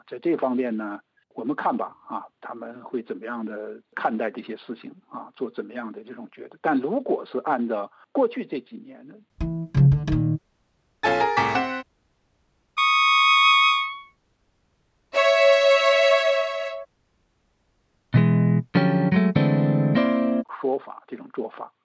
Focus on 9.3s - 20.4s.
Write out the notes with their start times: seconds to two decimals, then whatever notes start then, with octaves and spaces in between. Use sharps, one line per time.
9.41 E3
9.74 C#3 F3
9.92 D3
10.07 A#2 D#3
11.03 B1 C#4 F4 A4 G#5 A6
11.20 G#4 A#4
11.37 C2 A2 G#4 A#4 D6 B6
11.55 C4 F#5 E7
12.78 C#6 D#6
15.14 C#5 E5
18.14 B2 E3 G#3
18.75 D3 F3 F#3 C#4 G4
19.12 F#3 G#3 A3
19.36 D3 E3 G#3 A3 C4 D4
19.95 A#3 C4 E4 C5 D5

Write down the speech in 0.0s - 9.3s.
在这方面呢，我们看吧啊，他们会怎么样的看待这些事情啊？做怎么样的这种觉得？但如果是按照过去这几年的